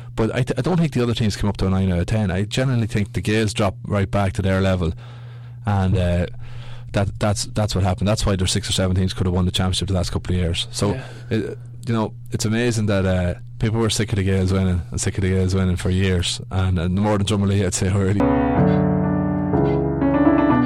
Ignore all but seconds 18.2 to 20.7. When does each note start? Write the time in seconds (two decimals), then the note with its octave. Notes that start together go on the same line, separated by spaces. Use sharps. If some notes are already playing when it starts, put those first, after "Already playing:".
Already playing: C#2 B2 B3 C#4
18.55 F#2 D3
19.04 D4
19.53 C#2 C#3 E3
20.01 C#4
20.14 D4
20.25 E4
20.38 D4
20.50 B2 D4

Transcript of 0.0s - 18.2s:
But I, th- I don't think the other teams came up to a nine out of ten. I generally think the Gales dropped right back to their level, and uh, that that's that's what happened. That's why their six or seven teams could have won the championship the last couple of years. So, Yeah. it, you know, it's amazing that uh, people were sick of the Gales winning and sick of the Gales winning for years, and, and more than Drumalee, I'd say, were really